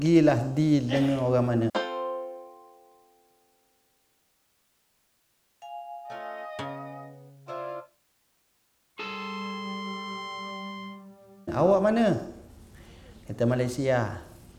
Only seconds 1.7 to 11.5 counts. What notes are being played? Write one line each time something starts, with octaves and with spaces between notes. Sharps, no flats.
C4 F4 A4 C5
F5 G#5
A3 C#4 F4 D#5
C#3 B3
D4 E4 F4 C5 E5
G3 G#4 A4 A5 C6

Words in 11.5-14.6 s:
Awak mana? Kata Malaysia.